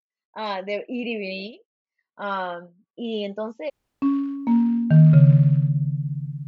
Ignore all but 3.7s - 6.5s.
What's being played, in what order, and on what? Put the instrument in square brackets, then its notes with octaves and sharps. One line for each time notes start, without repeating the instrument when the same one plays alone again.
[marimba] C#4
A#3
D#3
C#3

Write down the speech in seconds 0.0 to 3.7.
ah, de ir y venir. Ah, y entonces,